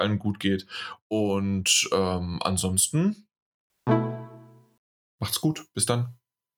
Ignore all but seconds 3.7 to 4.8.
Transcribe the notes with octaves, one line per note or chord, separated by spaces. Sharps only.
B2 A3 E4